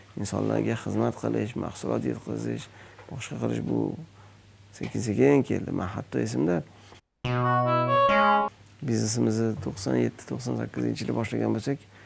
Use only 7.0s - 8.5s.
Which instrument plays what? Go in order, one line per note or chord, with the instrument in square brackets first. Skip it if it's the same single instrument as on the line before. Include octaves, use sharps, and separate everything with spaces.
[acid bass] B2
[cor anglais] F#4
E4
C#5
[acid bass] G#3 [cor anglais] C#4